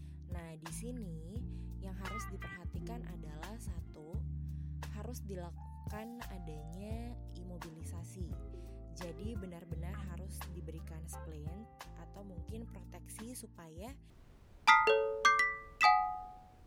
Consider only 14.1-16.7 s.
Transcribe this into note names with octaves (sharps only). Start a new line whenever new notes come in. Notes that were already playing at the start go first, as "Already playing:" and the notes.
A5 A#5 D#6 F6 B6 C7
A4 C#5
D6 G6 C7
B6
F#5 G#5 D#6 B6 E7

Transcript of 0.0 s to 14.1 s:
Nah, di sini yang harus diperhatikan adalah satu, harus dilakukan adanya imobilisasi jadi benar-benar harus diberikan splint atau mungkin proteksi supaya